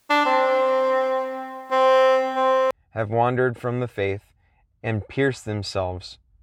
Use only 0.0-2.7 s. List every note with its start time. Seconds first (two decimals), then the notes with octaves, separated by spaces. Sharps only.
0.10 D4
0.26 C4
1.71 C4
2.35 C4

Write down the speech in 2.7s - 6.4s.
have wandered from the faith and pierced themselves